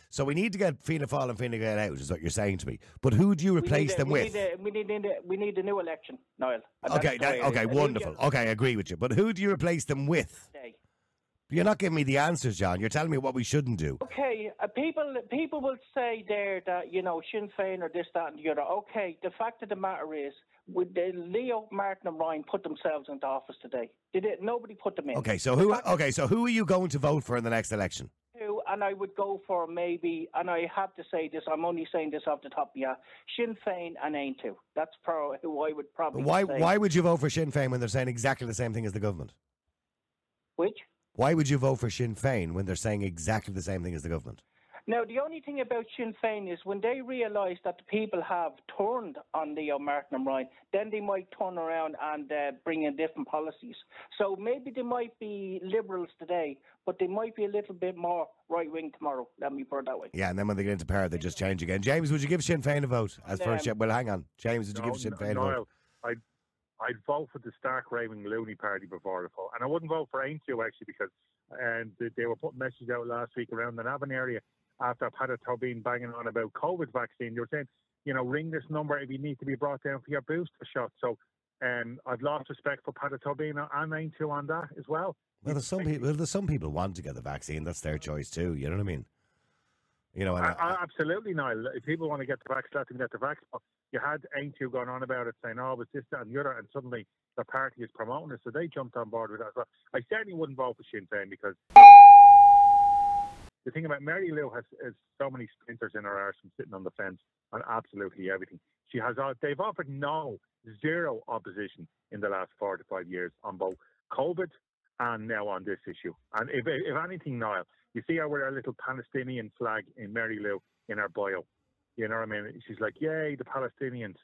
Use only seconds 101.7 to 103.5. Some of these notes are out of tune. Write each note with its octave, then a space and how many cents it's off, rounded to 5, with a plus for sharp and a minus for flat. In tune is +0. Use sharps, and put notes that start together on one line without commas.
G#5 -40